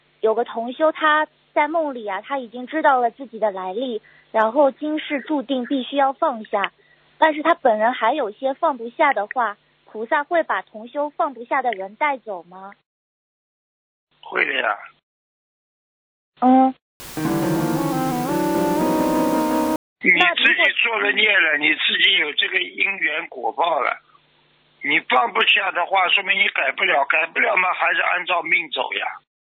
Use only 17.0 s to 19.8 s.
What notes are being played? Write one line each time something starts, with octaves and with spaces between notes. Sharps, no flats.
D#3
D3 E3 G3
D#3 F3 F#3
D#3 F3 A#3
C#4
C4
B3
E3 F#3 D4
F3 G3
B3 C#4 D#4
C4 D4
B3 C#4
A#3 C4
B3 C#4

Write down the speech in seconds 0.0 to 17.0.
有个同修他在梦里啊，他已经知道了自己的来历，然后今世注定必须要放下。但是他本人还有些放不下的话，菩萨会把同修放不下的人带走吗？会的呀。嗯。